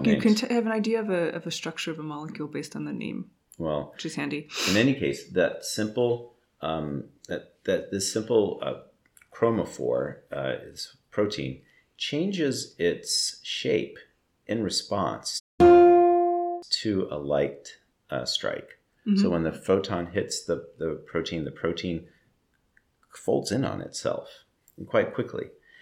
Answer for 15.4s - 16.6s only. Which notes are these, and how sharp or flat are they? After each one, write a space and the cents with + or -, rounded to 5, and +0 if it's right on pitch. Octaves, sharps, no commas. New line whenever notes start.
F4 +0 C5 +30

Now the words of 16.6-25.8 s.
to a light uh, strike. So when the photon hits the, the protein, the protein folds in on itself quite quickly.